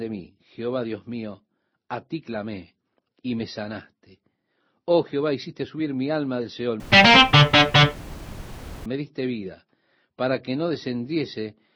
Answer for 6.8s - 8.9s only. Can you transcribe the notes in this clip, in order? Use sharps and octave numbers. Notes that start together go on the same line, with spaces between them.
G3
A#3
C4
D3
D3
D3